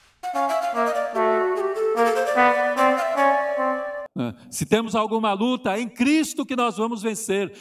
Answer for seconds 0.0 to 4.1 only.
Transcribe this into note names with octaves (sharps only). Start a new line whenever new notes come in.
F#5
C#4 F5
E5
F5
A#3 E5
D#5
D5
A3 F#4 G4
G#4
G4
A4
A#3 A#4
A4
C5
D5
B3
C4 D5
F5
E5
C#4 D5
C4